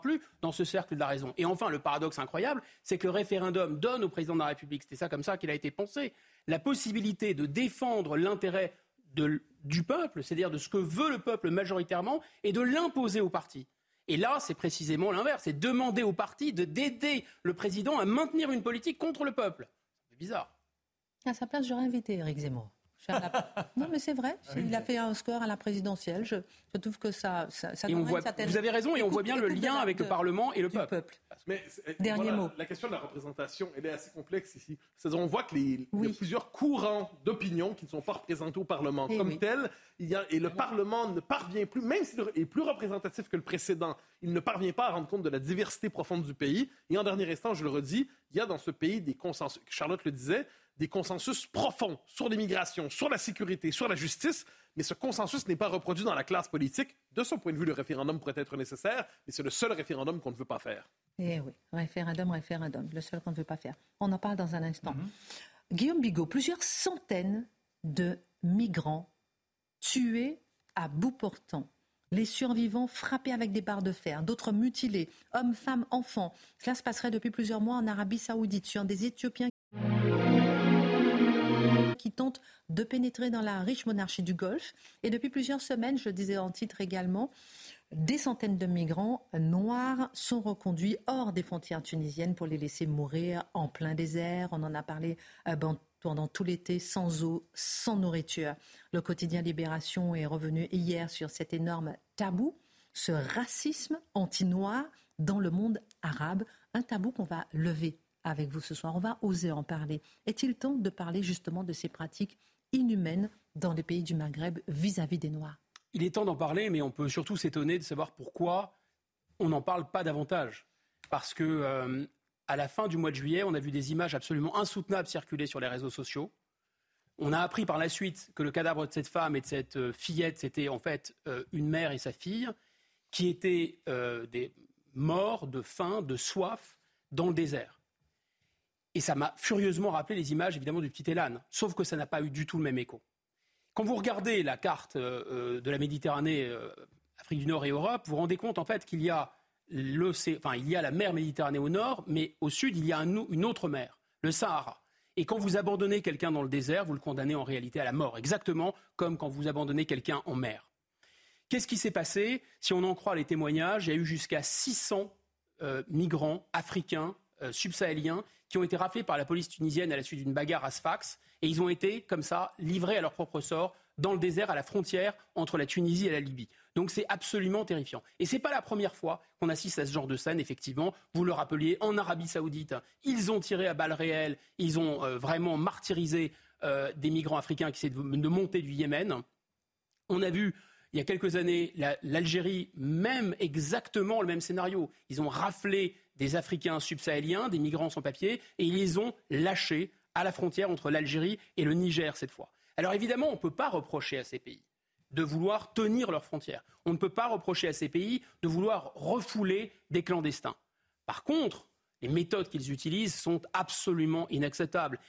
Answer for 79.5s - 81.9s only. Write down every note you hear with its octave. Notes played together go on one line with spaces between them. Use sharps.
A#2 F3 G#3
F3 B3 D#4 A#4 F5
F3 A#3 C#4 G#4
B3 F4 G#4
A#3 D#4 A#4
B2 A#3 F4 A#4 D#5